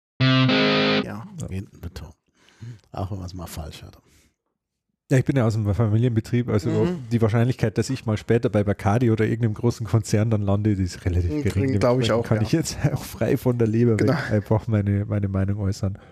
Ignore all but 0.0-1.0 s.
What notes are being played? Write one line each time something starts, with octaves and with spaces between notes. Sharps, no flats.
C3
G#3 C4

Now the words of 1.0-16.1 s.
ja. Hinten betont. Auch wenn man es mal falsch hat. Ja, ich bin ja aus einem Familienbetrieb, also Mhm. die Wahrscheinlichkeit, dass ich mal später bei Bacardi oder irgendeinem großen Konzern dann lande, die ist relativ gering. glaub ich auch, Kann ja. ich jetzt auch frei von der Leber Genau. weg einfach meine, meine Meinung äußern.